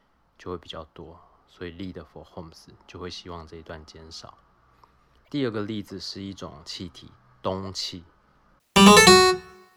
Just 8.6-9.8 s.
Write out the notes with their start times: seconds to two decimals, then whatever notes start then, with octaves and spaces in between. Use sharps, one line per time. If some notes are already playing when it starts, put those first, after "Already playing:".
8.76 G3
8.87 G#3
8.97 A4
9.07 F#4